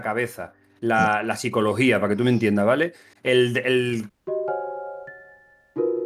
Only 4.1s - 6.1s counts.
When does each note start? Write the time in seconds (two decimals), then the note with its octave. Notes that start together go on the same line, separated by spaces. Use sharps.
4.27 F#4 G4 D#5
4.48 C5 C#5 F#5 G#5 F6
5.07 A6
5.76 D#4 F4 F#4 A#4 B4